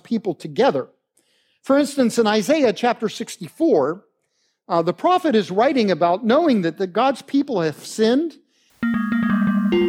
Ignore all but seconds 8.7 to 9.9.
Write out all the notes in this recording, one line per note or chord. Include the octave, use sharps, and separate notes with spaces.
A#3
G#3
A#3
G#3
G3
G3
F4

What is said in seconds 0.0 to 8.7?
people together. For instance, in Isaiah chapter 64, uh, the prophet is writing about knowing that the God's people have sinned